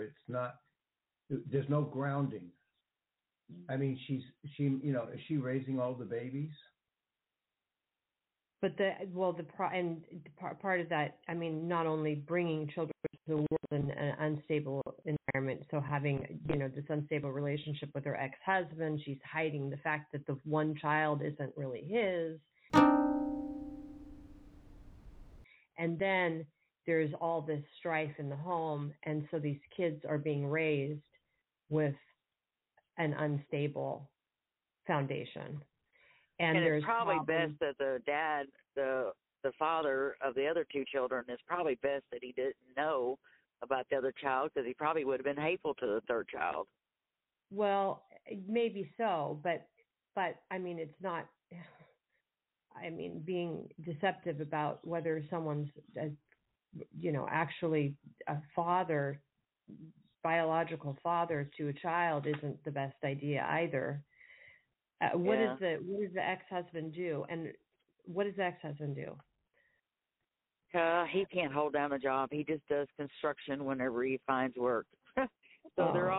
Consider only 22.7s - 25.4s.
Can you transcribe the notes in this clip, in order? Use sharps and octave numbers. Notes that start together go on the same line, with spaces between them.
C4 D4 D#4